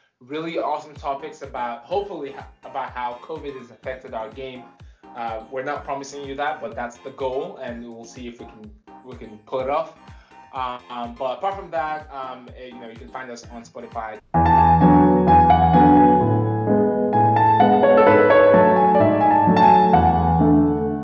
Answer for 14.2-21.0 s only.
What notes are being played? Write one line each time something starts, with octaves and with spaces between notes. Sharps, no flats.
E2 G#5
A5
G#5
D3 F#3 B3 G#5
E2 G#5
F#5
D3 F#3 B3 G#5
G#5
A2
G#3 B3
A2 G#5
A5
G#3 B3 F#5
C#5
A4
G#2 B4
C#5
F#3 A3 A5
G#5
D5
G#2 E5
G#5
A5
F#3 A3
A5
G#5
E2 F#5
D3 A3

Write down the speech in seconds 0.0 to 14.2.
really awesome topics about hopefully about how COVID has affected our game. Uh, we're not promising you that, but that's the goal, and we'll see if we can we can pull it off. Um, but apart from that, um, eh, you know, you can find us on Spotify,